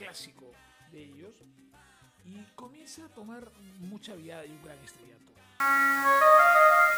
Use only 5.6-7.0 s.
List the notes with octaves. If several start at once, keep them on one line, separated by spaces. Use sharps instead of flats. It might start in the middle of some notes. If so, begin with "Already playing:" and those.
Already playing: C#4
C#5
D#5
F5
D#5
F5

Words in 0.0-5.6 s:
clásico de ellos. y comienza a tomar mucha vida y un gran estrellato.